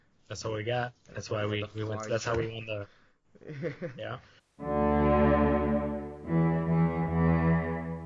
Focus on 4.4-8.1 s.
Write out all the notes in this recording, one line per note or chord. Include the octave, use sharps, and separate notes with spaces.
D2 D3
E2 E3
E2 E3
E2 E3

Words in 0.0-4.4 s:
that's what we got. That's why we, we went. That's how we won the. Yeah.